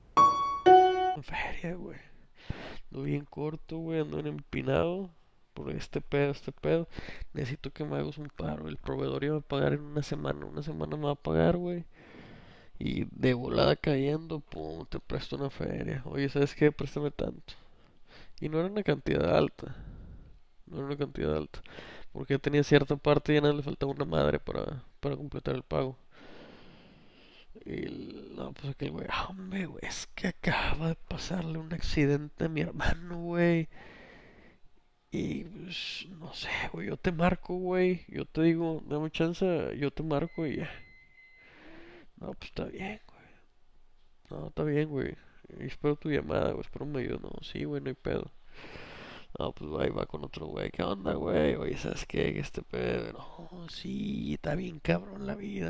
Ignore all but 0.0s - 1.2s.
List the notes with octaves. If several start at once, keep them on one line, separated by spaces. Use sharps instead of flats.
C#6
F#4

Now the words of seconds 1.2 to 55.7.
en feria, güey. Ando bien corto, güey, ando bien empinado por este pedo, este pedo. Necesito que me hagas un paro. El proveedor iba a pagar en una semana. Una semana me va a pagar, güey. Y de volada cayendo, pum, te presto una feria. Oye, ¿sabes qué? Préstame tanto. Y no era una cantidad alta. No era una cantidad alta. Porque tenía cierta parte y ya nada le faltaba una madre para, para completar el pago. Y no, pues aquel güey, ah, hombre, güey, es que acaba de pasarle un accidente a mi hermano, güey. Y pues, no sé, güey, yo te marco, güey. Yo te digo, dame chance, yo te marco y ya. No, pues está bien, güey. No, está bien, güey. Espero tu llamada, güey. Espero un medio, no. Sí, güey, no hay pedo. No, pues ahí va con otro güey. ¿Qué onda, güey? Oye, ¿sabes qué? Este pedo. No, sí, está bien cabrón la vida.